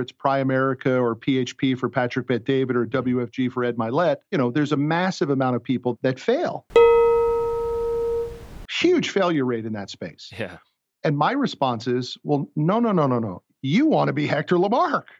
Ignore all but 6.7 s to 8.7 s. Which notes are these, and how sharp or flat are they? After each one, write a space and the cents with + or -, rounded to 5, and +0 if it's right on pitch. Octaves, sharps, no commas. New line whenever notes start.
A#4 +0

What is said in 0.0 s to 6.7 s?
it's Primerica or PHP for Patrick Bet-David or WFG for Ed Mylett, you know, there's a massive amount of people that fail.